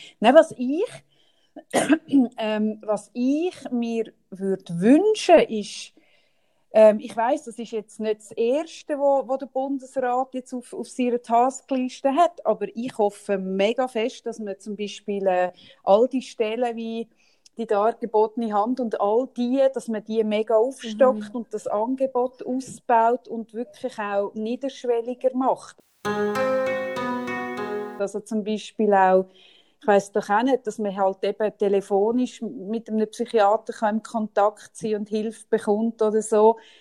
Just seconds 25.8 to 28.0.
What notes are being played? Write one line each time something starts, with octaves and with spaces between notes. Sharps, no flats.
G#3
C4
F#4
B3
F#4
G#3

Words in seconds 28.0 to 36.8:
Also zum Beispiel auch, ich weiß doch auch nicht, dass man halt eben telefonisch mit einem Psychiater in Kontakt sein und Hilfe bekommt oder so,